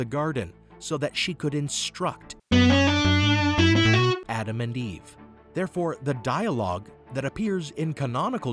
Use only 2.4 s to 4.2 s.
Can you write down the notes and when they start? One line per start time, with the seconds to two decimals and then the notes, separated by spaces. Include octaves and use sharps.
2.52 F#2 B3
2.70 C#4
2.87 D4
3.05 F#2
3.23 G#2
3.41 F#2
3.58 F#2 E4
3.71 G#2
3.76 E4
3.85 A2
3.94 B2 F#4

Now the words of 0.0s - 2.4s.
the garden so that she could instruct